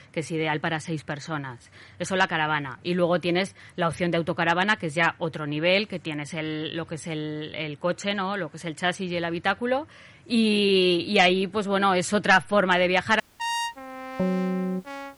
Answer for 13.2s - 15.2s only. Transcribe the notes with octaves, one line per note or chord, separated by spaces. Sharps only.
A#5
C4
F#3
C#4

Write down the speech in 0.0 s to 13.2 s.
que es ideal para seis personas. Eso la Y luego tienes la opción de autocaravana, que es ya otro nivel, que tienes el, lo que es el, el coche, ¿no? Lo que es el chasis y el habitáculo. Y, y, ahí, pues bueno, es otra forma de viajar.